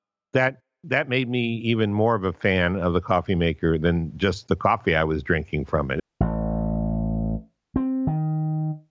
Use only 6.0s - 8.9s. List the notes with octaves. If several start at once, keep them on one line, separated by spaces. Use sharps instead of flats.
A1
C4
D#3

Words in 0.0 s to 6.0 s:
that that made me even more of a fan of the coffee maker than just the coffee I was drinking from it.